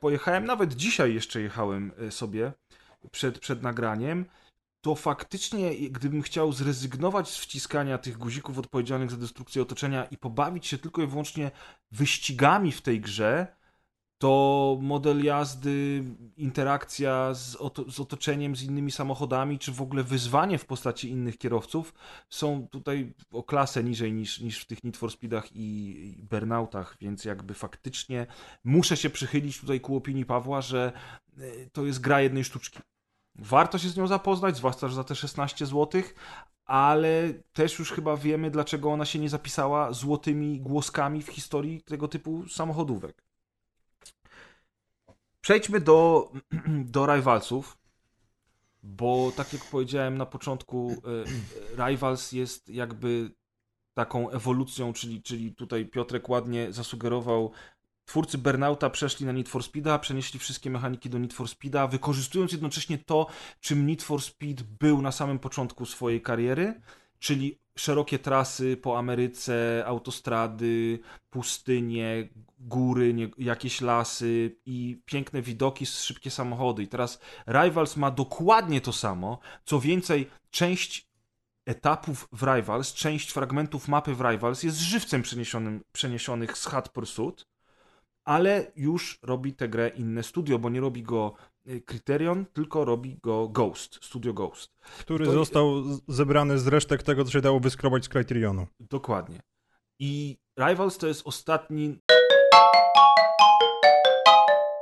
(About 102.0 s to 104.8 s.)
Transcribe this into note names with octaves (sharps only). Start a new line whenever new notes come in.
B4 D#5
C#5
F5 A5 C#6 E6
F5
G#5 C#6
E5
G#5 C6
A#4
D5 F#5
C5
E5 G#5 C6 D#6
D5